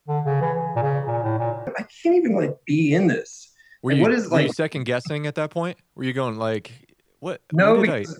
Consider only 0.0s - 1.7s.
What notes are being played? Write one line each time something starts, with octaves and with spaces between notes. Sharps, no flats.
D3
C#3
E3
A#2
C#3
A#2
A2
A#2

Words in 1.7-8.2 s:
I can't even like be in this. Were you, what is like you second guessing at that point? Were you going like what? No, because,